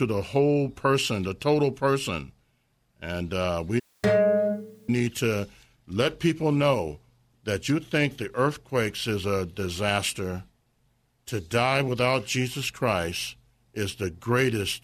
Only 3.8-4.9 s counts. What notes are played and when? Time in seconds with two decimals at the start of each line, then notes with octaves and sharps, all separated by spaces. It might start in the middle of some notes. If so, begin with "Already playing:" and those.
4.04 G#3